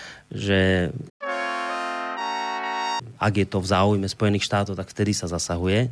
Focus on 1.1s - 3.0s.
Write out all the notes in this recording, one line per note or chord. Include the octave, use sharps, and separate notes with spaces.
A3 C4 F4 C#5
D#5
A3 C#4 F#4 A#5
A#5